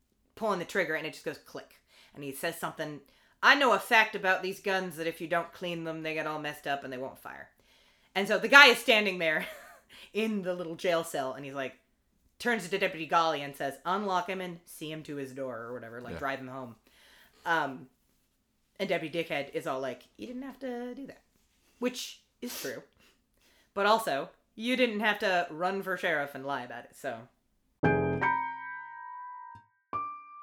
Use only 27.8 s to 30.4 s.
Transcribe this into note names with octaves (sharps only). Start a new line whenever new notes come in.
F1 C3 G#4 G6 D7
A#5 B5 G6 C#7
D6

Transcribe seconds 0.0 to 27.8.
pulling the trigger, and it just goes click, and he says something. I know a fact about these guns that if you don't clean them, they get all messed up and they won't fire. And so the guy is standing there in the little jail cell and he's like, turns to Deputy Golly and says, unlock him and see him to his door or whatever, like Yeah. drive him home. Um, and Deputy Dickhead is all like, you didn't have to do that. Which is true. But also, you didn't have to run for sheriff and lie about it, so.